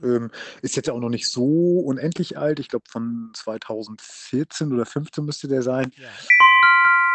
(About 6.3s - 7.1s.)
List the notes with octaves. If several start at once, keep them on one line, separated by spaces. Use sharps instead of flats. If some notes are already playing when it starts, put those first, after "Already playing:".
Already playing: B6 D7
C6
F6
F6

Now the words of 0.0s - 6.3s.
Ähm, ist jetzt auch noch nicht so unendlich alt. Ich glaube, von 2014 oder 15 müsste der sein.